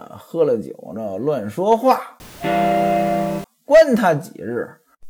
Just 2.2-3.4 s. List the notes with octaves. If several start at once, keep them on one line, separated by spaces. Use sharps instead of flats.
E3 G3 D4 F5